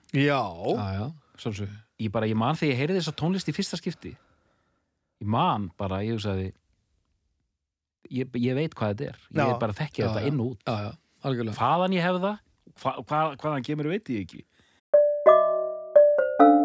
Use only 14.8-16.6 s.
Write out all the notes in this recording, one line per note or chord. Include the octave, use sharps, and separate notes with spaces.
D5
F#4 D#5 E5 D6
D5
C5
C#4 D4 A4 C5 F5 E6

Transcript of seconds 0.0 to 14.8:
já, já, já, svolsög ég bara, ég man þegar ég heyrði þessa tónlist í fyrsta skipti. Ég man bara, ég hugsaði ég, ég veit hvað þetta er. Ég Já. bara þekki Já, þetta já. inn og út. Já, já, algjörlega. Hvaðan ég hef það hva, hva, hvaðan kemur veit ég ekki.